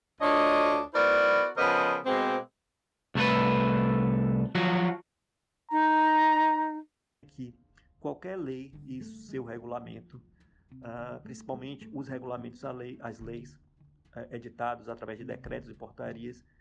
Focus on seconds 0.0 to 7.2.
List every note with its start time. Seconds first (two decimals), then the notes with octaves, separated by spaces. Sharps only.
0.21 D2 D4 F4 C#5 D#5
0.94 B3 E4 F#4 A#4 C5 D5
1.57 C#3 F3 B3 A#4 C5 D#5
2.06 B2 G#3 A#3 C4
3.15 C2 A3 A4 B4
4.55 F3 F#3 F#4
5.71 D#4 A#5